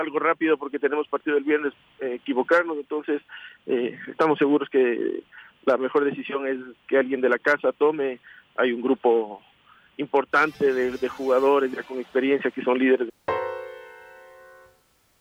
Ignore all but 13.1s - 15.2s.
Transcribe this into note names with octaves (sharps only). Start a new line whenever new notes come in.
F#4 A4 B4 C5 A#5 C6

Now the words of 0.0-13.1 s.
algo rápido, porque tenemos partido el viernes, eh, equivocarnos, entonces eh, estamos seguros que la mejor decisión es que alguien de la casa tome. Hay un grupo importante de, jugadores ya con experiencia que son líderes